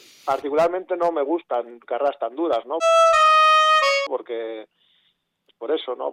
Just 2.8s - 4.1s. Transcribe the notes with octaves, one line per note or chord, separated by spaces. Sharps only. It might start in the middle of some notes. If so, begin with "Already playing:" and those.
Already playing: E5
D#5
C#5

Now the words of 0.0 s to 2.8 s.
Particularmente no me gustan carreras tan duras, ¿no?